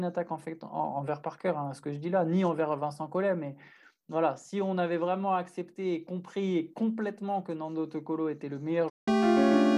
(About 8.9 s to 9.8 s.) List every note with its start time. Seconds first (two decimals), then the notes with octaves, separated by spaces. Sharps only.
9.07 A3 G4
9.23 F4
9.37 C#4
9.51 D4